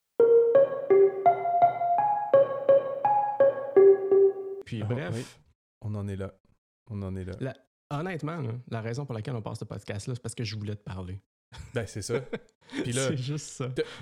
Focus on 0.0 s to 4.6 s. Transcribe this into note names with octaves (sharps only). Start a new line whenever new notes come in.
A#4
C#5
G4
F5
F5
G#5
C#5
C#5
G#5
C#5
G4
G4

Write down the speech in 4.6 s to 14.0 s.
Puis Ah, bref, oui. On en est là. On en est là. honnêtement, là, la raison pour laquelle on passe ce podcast-là, c'est parce que je voulais te parler. Ben, c'est ça. Puis là, c'est juste ça.